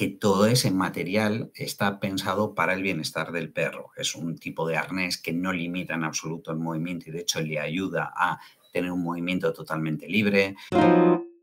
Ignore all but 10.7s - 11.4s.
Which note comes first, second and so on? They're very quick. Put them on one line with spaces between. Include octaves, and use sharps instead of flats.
F#3 F4 D#4 F3 B3